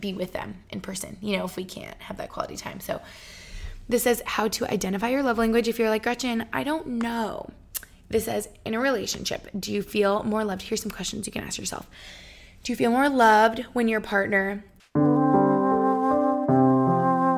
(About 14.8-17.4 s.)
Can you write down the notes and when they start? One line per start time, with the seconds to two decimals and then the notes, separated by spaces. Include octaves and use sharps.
14.95 D3 C4
15.06 B3
15.16 C4
15.34 G3
15.71 A4
16.11 D4
16.48 C3 C4
16.87 F3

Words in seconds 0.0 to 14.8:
be with them in person, you know, if we can't have that quality time. So this says how to identify your love language. If you're like, Gretchen, I don't know. This says in a relationship, do you feel more loved? Here's some questions you can ask yourself. Do you feel more loved when your partner